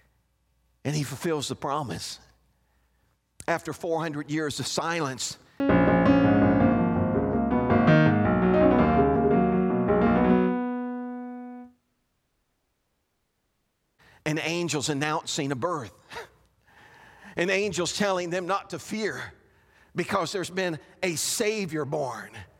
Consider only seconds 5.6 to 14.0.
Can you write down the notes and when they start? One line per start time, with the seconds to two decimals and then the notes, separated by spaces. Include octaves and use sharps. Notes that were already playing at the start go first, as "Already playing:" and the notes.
Already playing: C#4
5.69 A#1
5.87 A#1
6.05 A#1 C#4
6.24 G#2
6.41 A#1
6.60 G#1 A#3
6.78 F3
6.96 G#1
7.14 C#2 G#3
7.33 C#2 A#3
7.51 B2 B3
7.70 G#1 A#3
7.87 D#3
8.06 G#2
8.25 B1
8.42 F#3
8.54 D#4
8.60 B1 C#4
8.71 B3
8.79 D#2 A#3
8.97 C#3 G#3
9.15 D#2 A#3
9.24 G#3
9.31 F#3 A#3
9.52 F#3
9.70 B2
9.88 B1 G#3
10.01 B1 A#3
10.15 B3
10.24 F#3
10.30 B3